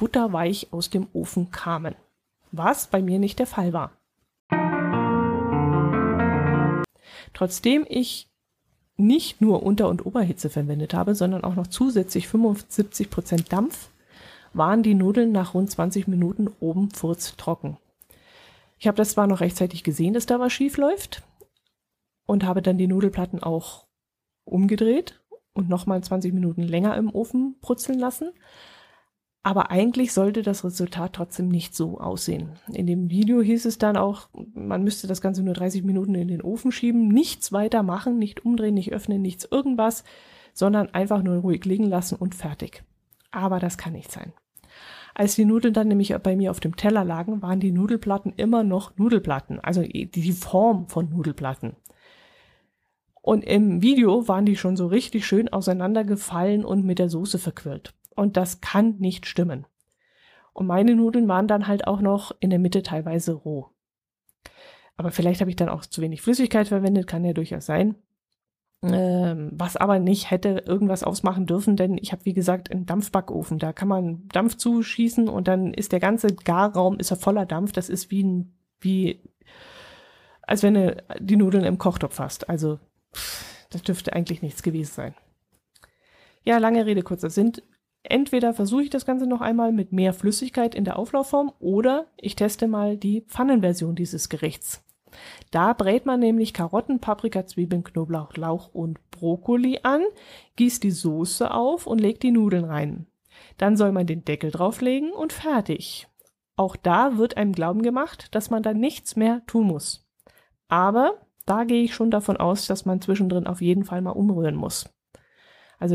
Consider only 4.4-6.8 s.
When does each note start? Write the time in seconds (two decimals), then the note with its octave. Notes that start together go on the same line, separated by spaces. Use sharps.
4.52 F3 D#4
4.72 F3 D4
4.93 A#2 A#3
5.13 F2
5.33 F2
5.52 D3
5.73 F3
5.93 F2 A3
6.13 F2
6.19 A#3
6.33 D3
6.46 A#3
6.54 F3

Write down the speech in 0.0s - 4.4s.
butterweich aus dem Ofen kamen, was bei mir nicht der Fall war.